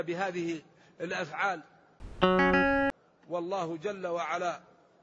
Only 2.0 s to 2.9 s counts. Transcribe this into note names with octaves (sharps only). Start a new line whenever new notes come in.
F#3
C#4
C#4